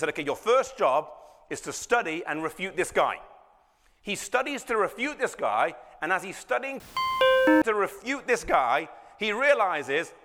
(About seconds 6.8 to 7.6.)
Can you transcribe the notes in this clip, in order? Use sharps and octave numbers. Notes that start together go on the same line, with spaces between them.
C6
C5
D#4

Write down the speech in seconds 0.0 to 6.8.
said, okay, your first job is to study and refute this guy. He studies to refute this guy, and as he's studying